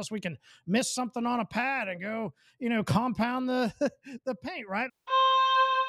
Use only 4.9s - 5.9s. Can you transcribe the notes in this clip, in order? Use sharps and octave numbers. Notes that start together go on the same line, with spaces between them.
C5